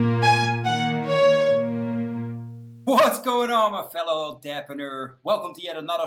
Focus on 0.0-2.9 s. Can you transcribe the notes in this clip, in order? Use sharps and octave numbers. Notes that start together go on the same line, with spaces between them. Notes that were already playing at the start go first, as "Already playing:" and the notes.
Already playing: A#2 A#3
G#5
D#3 A#3 F#5
C#5
A#2 A#3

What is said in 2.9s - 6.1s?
What's going on, my fellow Dadpreneur? Welcome to yet another